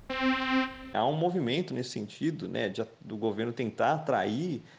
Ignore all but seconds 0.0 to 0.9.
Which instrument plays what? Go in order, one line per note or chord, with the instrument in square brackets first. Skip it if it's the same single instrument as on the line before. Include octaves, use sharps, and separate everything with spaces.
[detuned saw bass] C4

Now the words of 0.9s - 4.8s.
Há um movimento nesse sentido né, de, do governo tentar atrair